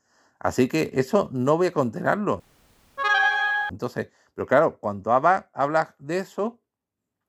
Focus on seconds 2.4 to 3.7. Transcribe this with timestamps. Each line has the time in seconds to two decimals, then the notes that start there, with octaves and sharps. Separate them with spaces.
2.98 C#5
3.04 G#4
3.09 G#5
3.14 G5
3.19 G#5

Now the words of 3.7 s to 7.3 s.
Entonces, pero claro, cuando hablas de eso,